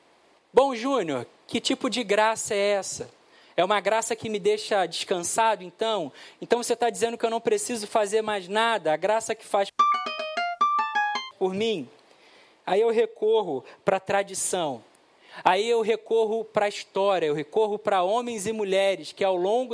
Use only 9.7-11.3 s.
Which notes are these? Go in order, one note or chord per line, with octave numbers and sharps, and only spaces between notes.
D6
F#5
D#5
D#5
F5
D6
A5
G#5
C6